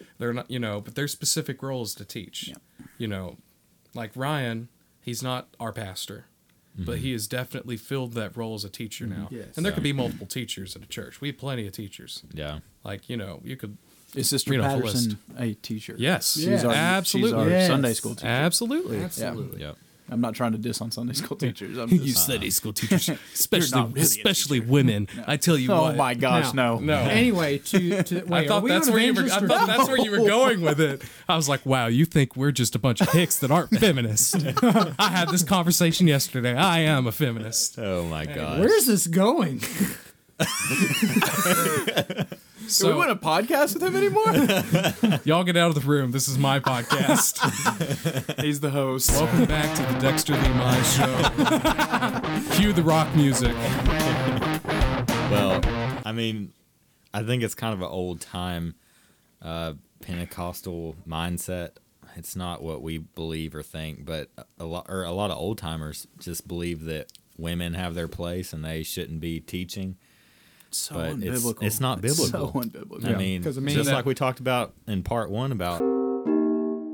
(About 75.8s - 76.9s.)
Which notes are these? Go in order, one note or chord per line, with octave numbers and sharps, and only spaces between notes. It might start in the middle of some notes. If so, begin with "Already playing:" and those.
Already playing: C4 G4 A#4
A#3 D#4 G4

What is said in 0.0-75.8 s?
They're not, you know, but their specific role is to teach. Yeah. You know, like Ryan, he's not our pastor, but he mm-hmm. has definitely filled that role as a teacher mm-hmm. now. Yes. And there Yeah. could be multiple teachers at a church. We have plenty of teachers. Yeah. Like, you know, you could. Is Sister Read off a Patterson a teacher? Yes. She's our, Absolutely. She's our Yes. Sunday school teacher. Absolutely. Absolutely. Yep. I'm not trying to diss on Sunday school teachers. I'm You just, Sunday uh, school teachers, especially not really a especially women. I tell you oh what. my gosh, Now- no. No. Anyway, to, to wait, I thought that's on where you were. I evangelist or- thought that's where you were going with it. I was like, "Wow, you think we're just a bunch of hicks that aren't feminists?" I had this conversation yesterday. I am a feminist. Oh my god. Where's this going? Do So we want a podcast with him anymore? y'all get out of the room. This is my podcast. He's the host. Welcome back to the Dexter Lee Mize Show. Cue the rock music. Well, I mean, I think it's kind of an old time uh, Pentecostal mindset. It's not what we believe or think, but a lot or a lot of old timers just believe that women have their place and they shouldn't be teaching. So but it's- unbiblical. it's not biblical. So unbiblical. I mean, 'cause I mean just that- like we talked about in part one about